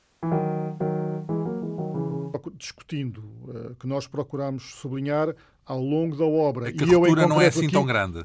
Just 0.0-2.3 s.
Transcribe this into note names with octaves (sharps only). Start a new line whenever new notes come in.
E3
D#3 F#3
D#3 F#3
E3 G#3
F#3 A#3
E3 G#3
D#3 F#3
C#3 E3
C#3 E3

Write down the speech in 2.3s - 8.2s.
discutindo, que nós procuramos sublinhar ao longo da obra... É que a ruptura não é assim aqui, tão grande.